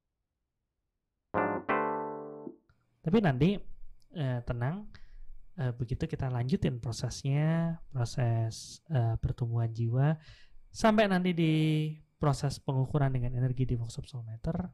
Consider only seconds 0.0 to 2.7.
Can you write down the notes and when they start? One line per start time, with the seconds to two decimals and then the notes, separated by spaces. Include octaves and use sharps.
1.34 G#2 F3 F#3 D4
1.69 D3 A3 G4 B4 C5